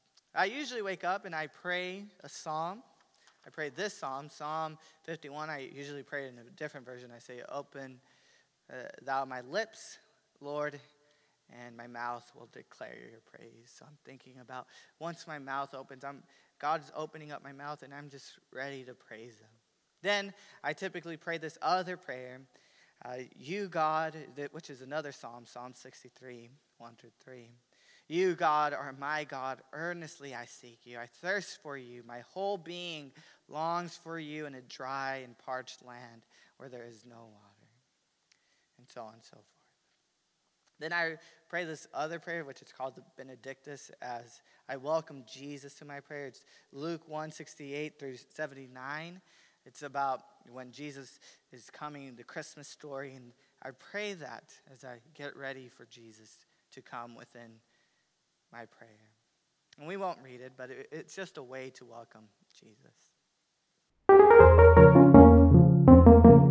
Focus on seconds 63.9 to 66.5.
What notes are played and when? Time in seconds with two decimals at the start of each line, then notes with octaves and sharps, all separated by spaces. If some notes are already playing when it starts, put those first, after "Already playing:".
64.09 G4
64.20 G#4
64.31 A#4
64.39 E2 G#4 C5
64.58 A#4 C#5
64.77 C#3 F3 A#4 C#5
64.95 C#4 F4
65.14 E2 A#3 C#4
65.51 C#3 F3
65.87 E2 C4
66.07 A#3
66.24 C#3 F3 A#3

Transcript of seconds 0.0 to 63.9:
I usually wake up and I pray a psalm. I pray this psalm, Psalm 51. I usually pray in a different version. I say, Open uh, thou my lips, Lord, and my mouth will declare your praise. So I'm thinking about once my mouth opens, I'm, God's opening up my mouth and I'm just ready to praise Him. Then I typically pray this other prayer, uh, You, God, which is another psalm, Psalm 63, 1 through 3. You, God, are my God. Earnestly I seek you. I thirst for you. My whole being longs for you in a dry and parched land where there is no water. And so on and so forth. Then I pray this other prayer, which is called the Benedictus, as I welcome Jesus to my prayer. It's Luke 1 68 through 79. It's about when Jesus is coming, the Christmas story. And I pray that as I get ready for Jesus to come within my prayer. And we won't read it, but it's just a way to welcome Jesus.